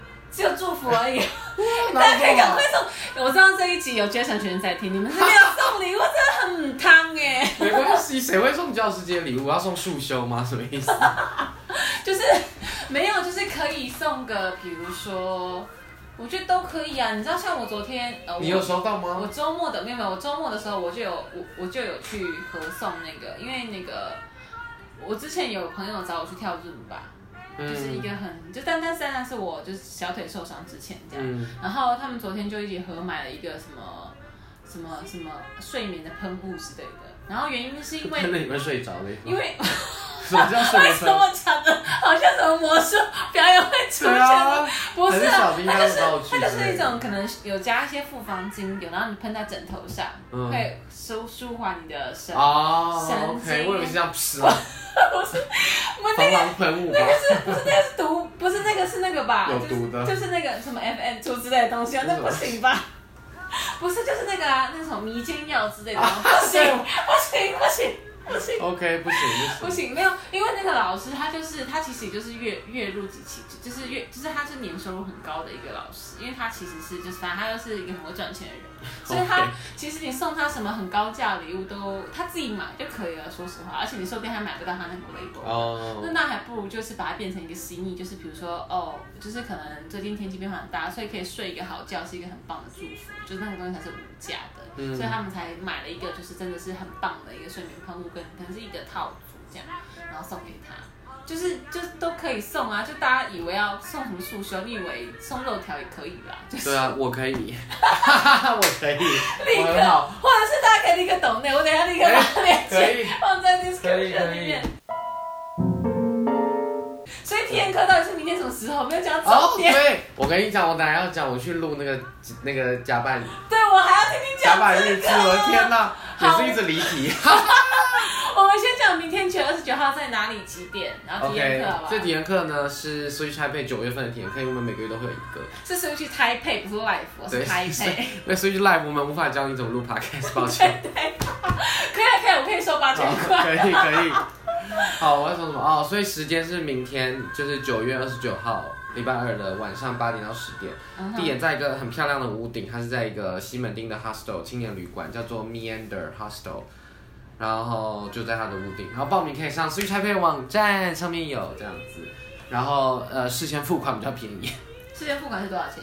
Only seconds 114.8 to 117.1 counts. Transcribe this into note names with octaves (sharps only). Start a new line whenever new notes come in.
E5 F5 B5
F2 A#2 E3 F#3 C4
A#3 A4 C5
C4 G#4 A4 D5 F5 A#5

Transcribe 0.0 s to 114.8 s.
只有祝福而已，大家可以有赶快送。我知道这一集有 Jason 学生在听，你们是没有送礼物，真的很汤哎。没关系，谁会送教师节礼物？要送束修吗？什么意思？就是没有，就是可以送个，比如说，我觉得都可以啊。你知道，像我昨天，呃，你有收到吗？我周末的没有没有，我周末的时候我就有我我就有去合送那个，因为那个我之前有朋友找我去跳日舞吧，就是一个很就但但是但是我就是小腿受伤之前这样，嗯，然后他们昨天就一起合买了一个什么什么什么睡眠的喷雾之类的，然后原因是因为看着你们睡着了。因为什么叫睡为眠喷？什么讲的好像什么魔术表演会出对现的？啊，不是它就是它就是一种可能有加一些复方精油，然后你喷在枕头上，嗯会舒舒缓你的神。哦神，OK，经我以为是这样 吃啊，不是，我那防个，狼喷雾吧？不是那个是毒，不是那个是那个吧？有毒的就是就是那个什么 FN 出之类的东西啊，那不行吧？不是，就是那个啊，那种迷奸药之类的，啊不行，不行，不行，不行。OK，不行 不行。没有，因为那个老师他就是他其实也就是月月入几期，就是月就是他是年收入很高的一个老师，因为他其实是就是反正他就是一个很会赚钱的人，所以他其实你送他什么很高价的礼物都他自己买就可以了，说实话，而且你说不定还买不到他那个微博，哦、oh.，。那哦，那还不如就是把它变成一个心意，就是比如说哦，就是可能最近天气变化很大，所以可以睡一个好觉是一个很棒的祝福，就是那个东西才是无价的，嗯所以他们才买了一个就是真的是很棒的一个睡眠喷雾，跟可能是一个套组这样，然后送给他。就是就是都可以送啊，就大家以为要送什么束修，你以为送肉条也可以啦，就是对啊，我可以， 我可以，立刻或者是大家可以立刻抖内，我等一下立刻把链接放在可以 description 可以里面。